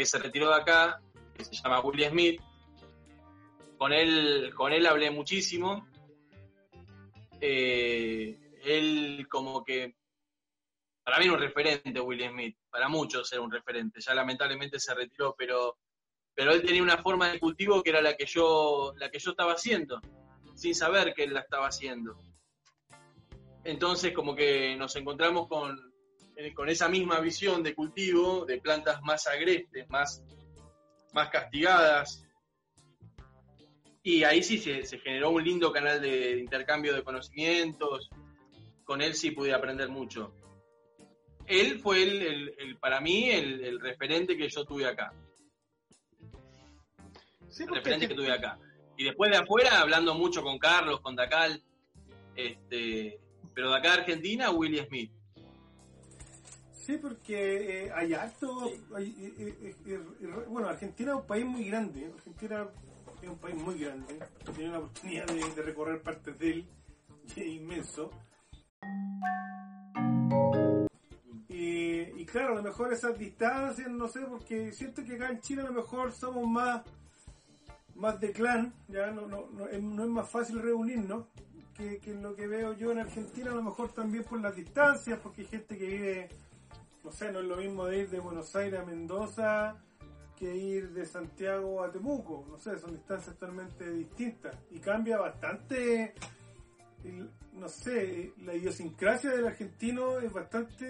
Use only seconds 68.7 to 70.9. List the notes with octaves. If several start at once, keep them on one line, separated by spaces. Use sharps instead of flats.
G3
F#5 C#6 G6 A6
C3 F3 F#3 A#3 D4
G#2 C5 C#5 G#5 A#5
D#4 G4 G#4 C5 D#5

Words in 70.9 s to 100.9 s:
Y, y, claro, a lo mejor esas distancias, no sé, porque siento que acá en Chile a lo mejor somos más más de clan, ya no, no, no, es, no es más fácil reunirnos que, que lo que veo yo en Argentina, a lo mejor también por las distancias, porque hay gente que vive no sé, no es lo mismo de ir de Buenos Aires a Mendoza que ir de Santiago a Temuco, no sé, son distancias totalmente distintas y cambia bastante no sé, la idiosincrasia del argentino es bastante